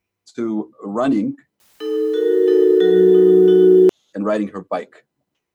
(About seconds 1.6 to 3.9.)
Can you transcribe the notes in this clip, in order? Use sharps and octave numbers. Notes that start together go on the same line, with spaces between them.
D#4 A4
F#4 A#4
D#4 A4
F#3 F#4
D#4
D#4 F#4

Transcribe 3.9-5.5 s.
and riding her bike.